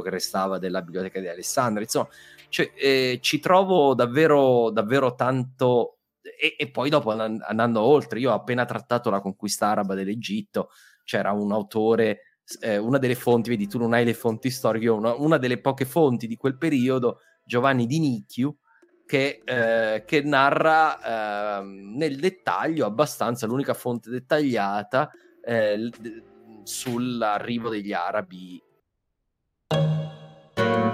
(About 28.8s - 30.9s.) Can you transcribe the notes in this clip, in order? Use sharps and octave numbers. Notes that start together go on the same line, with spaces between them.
D#3 C#5
A2 F#3 A#3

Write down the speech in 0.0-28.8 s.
che restava della biblioteca di Alessandria. Insomma, cioè, eh, ci trovo davvero, davvero tanto. E, e, poi dopo andando oltre, io ho appena trattato la conquista araba dell'Egitto, c'era un autore, eh, una delle fonti, vedi tu non hai le fonti storiche, una, una delle poche fonti di quel periodo, Giovanni Di Nicchiu, che, eh, che narra eh, nel dettaglio abbastanza, l'unica fonte dettagliata eh, sull'arrivo degli arabi